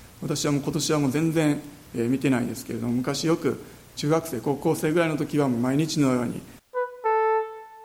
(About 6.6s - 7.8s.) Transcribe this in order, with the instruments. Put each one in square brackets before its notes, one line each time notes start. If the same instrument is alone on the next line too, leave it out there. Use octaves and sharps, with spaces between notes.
[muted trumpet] B4
A4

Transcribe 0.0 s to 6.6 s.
私はもう今年はもう全然、見てないですけれども昔よく中学生高校生ぐらいの時はもう毎日のように